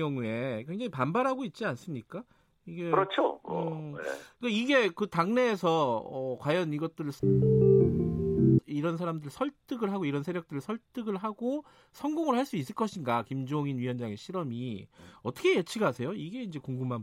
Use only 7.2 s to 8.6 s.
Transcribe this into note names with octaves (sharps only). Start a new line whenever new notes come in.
C3 G3 D4 G4
A4
G4
F2 E3 A#3 F4
F4
G4
C3 G3 A#3 E4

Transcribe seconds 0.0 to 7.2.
경우에 굉장히 반발하고 있지 않습니까? 이게 그렇죠. 어, 네. 그러니까 이게 그 당내에서 어, 과연 이것들을